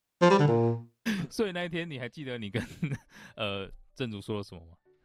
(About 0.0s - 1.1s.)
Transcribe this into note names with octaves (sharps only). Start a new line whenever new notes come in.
F3
G3
D3
A#2